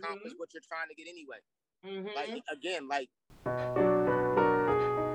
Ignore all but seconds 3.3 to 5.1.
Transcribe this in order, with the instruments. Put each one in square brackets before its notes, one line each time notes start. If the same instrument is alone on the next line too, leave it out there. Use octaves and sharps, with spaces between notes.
[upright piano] B2 [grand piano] D#5
[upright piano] F#3 D4 F#4 [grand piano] D5
[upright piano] B2 [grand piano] B4
[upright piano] F#3 D4 F#4 [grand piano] A#4
[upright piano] B2 [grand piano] G#4
[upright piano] D#4